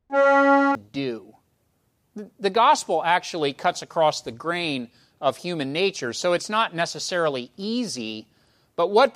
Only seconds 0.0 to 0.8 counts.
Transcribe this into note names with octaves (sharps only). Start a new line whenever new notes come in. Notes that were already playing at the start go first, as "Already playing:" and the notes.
C#4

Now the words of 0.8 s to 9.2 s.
do. The gospel actually cuts across the grain of human nature, so it's not necessarily easy, but what